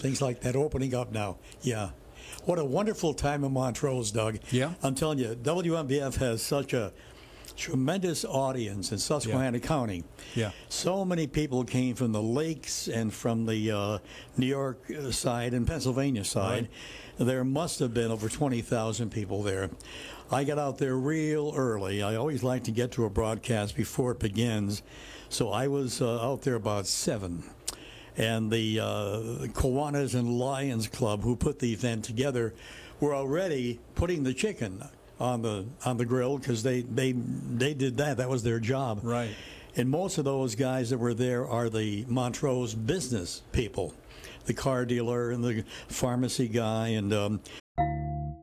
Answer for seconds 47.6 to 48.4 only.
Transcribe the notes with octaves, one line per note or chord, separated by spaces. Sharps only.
D2 E4 F5